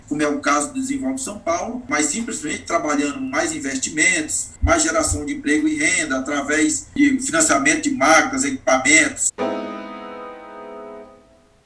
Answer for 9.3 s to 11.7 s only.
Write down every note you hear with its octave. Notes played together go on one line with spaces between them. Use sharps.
G#3 B3 C4 D#4 E4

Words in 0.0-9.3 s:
como é o caso do Desenvolve São Paulo, mas simplesmente trabalhando mais investimentos, mais geração de emprego e renda através de financiamento de máquinas, equipamentos,